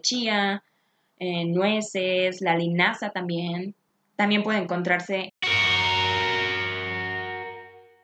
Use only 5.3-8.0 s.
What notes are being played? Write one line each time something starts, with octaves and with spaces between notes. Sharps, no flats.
F#4 A#4